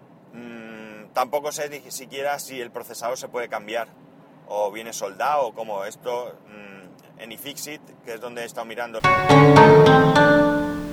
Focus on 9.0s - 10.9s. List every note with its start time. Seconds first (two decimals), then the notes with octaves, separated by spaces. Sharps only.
9.04 F#4 C#5
9.29 D3 C#4 C#5
9.56 D#3 F3 A3 D#4
9.86 C4
10.15 D4